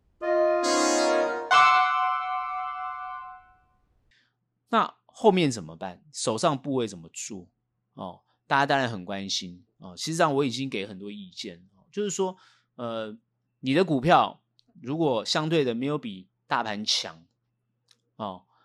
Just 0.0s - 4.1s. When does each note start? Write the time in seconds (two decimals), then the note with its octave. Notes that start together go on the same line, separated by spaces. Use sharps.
0.22 F4 D#5
0.63 B3 C#4 D#4 G#4 C5
1.00 A#4
1.51 F#5 C6 D6 E6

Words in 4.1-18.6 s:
那后面怎么办？手上部位怎么做？哦，大家当然很关心哦。实际上我已经给很多意见，就是说，呃，你的股票如果相对的没有比大盘强，哦，